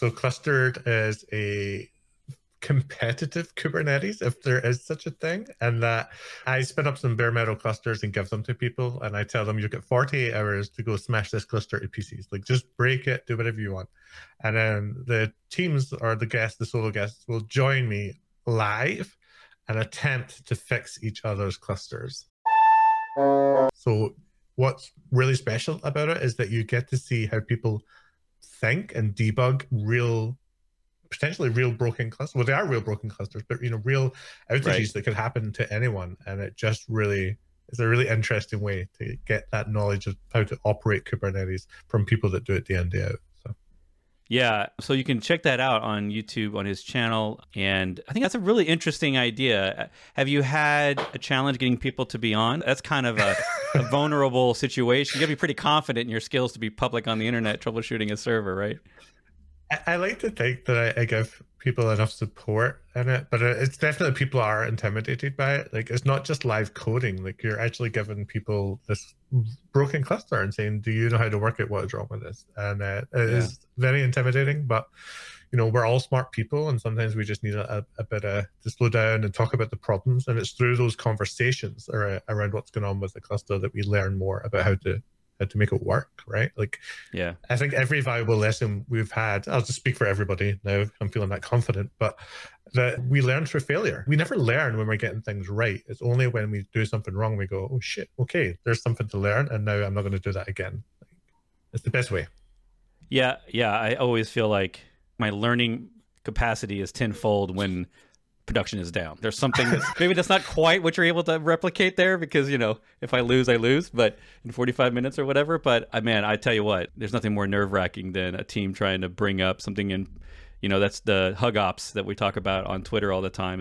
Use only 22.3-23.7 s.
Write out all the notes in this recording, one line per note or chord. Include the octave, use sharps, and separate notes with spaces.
A5
C#3
C3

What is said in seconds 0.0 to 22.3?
So Clustered is a competitive Kubernetes, if there is such a thing, and that I spin up some bare metal clusters and give them to people, and I tell them you get 48 hours to go smash this cluster to pieces. Like just break it, do whatever you want, and then the teams or the guests, the solo guests, will join me live and attempt to fix each other's clusters.